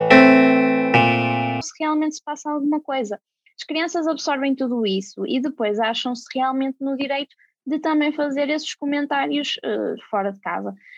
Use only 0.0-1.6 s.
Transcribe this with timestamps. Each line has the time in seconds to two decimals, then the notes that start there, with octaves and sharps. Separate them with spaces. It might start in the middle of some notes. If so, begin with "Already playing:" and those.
Already playing: A2 E3
0.11 A3 C4
0.94 A#2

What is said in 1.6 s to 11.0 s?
se realmente se passa alguma coisa. As crianças absorvem tudo isso e depois acham-se realmente no direito de também fazer esses comentários fora de casa.